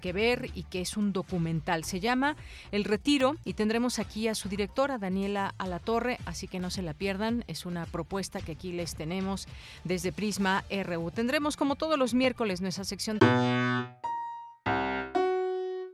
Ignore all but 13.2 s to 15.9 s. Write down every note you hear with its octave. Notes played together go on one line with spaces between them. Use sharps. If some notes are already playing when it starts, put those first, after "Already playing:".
B2
A#5
C2
F#4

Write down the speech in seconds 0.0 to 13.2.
que ver y que es un documental. Se llama El Retiro y tendremos aquí a su directora, Daniela Alatorre, así que no se la pierdan. Es una propuesta que aquí les tenemos desde Prisma RU. Tendremos como todos los miércoles nuestra sección